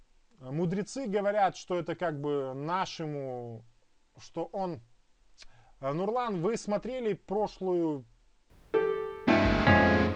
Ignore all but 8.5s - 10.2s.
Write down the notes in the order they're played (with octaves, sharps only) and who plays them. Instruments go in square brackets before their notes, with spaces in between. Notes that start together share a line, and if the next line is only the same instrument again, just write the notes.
[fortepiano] G4 A4
[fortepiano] G2 B2 E4 [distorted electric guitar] G#3 A3
[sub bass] G1
[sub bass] F2 [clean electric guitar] G#2 F3 C#4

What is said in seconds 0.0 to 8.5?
мудрецы говорят, что это как бы нашему, что он... Э, Нурлан, вы смотрели прошлую